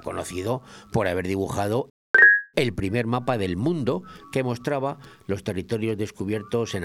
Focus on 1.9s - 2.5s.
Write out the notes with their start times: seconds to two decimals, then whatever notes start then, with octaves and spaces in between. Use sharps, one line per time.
2.14 G6
2.18 A#6
2.22 G#6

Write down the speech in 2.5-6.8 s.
el primer mapa del mundo que mostraba los territorios descubiertos en